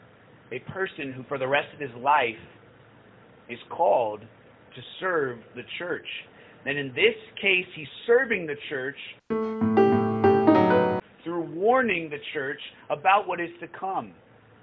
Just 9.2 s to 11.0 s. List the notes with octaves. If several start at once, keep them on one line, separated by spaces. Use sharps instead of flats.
A3
A2
G4
A2
A2 G4
D#4
F#3
B4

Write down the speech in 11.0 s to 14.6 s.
through warning the church about what is to come.